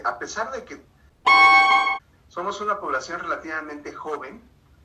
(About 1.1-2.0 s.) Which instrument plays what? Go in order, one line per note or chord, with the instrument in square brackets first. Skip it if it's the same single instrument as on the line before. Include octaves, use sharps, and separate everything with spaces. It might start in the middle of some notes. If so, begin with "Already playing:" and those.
[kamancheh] G5 C#6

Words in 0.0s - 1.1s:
A pesar de que